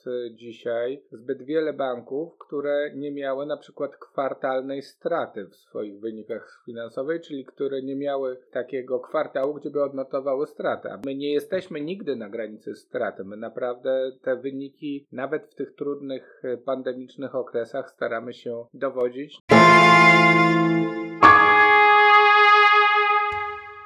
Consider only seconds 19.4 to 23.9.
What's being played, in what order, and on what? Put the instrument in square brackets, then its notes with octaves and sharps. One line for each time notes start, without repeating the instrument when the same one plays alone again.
[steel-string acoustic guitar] E3 A3 C5 [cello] F4
[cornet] G#4 [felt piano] C#6 D6 G#6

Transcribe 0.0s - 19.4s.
e, dzisiaj zbyt wiele banków, które nie miały na przykład kwartalnej straty w swoich wynikach finansowych, czyli które nie miały takiego kwartału, gdzie by odnotowały stratę. My nie jesteśmy nigdy na granicy straty. My naprawdę te wyniki, nawet w tych trudnych e, pandemicznych okresach, staramy się dowodzić